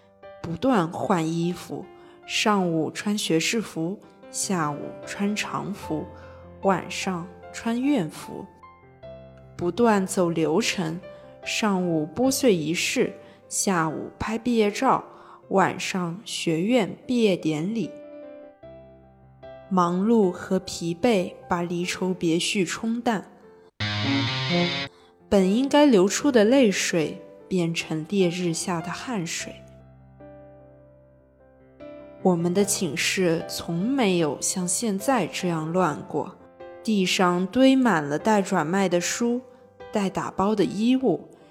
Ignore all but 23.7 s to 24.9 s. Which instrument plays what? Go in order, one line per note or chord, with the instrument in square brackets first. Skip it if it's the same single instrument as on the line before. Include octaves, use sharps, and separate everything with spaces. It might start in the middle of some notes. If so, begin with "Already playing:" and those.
[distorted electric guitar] G#2
[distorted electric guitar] A#2 [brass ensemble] C#3
[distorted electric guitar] C3
[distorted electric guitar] C#3 [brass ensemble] F3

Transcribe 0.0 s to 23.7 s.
不断换衣服，上午穿学士服，下午穿常服，晚上穿院服，不断走流程，上午拨穗仪式，下午拍毕业照，晚上学院毕业典礼。忙碌和疲惫把离愁别绪冲淡。